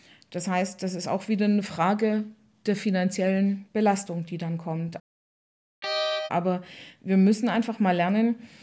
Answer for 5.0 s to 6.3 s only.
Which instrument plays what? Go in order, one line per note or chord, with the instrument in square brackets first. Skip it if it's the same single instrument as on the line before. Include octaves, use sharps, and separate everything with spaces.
[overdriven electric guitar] G4 [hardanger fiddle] D#5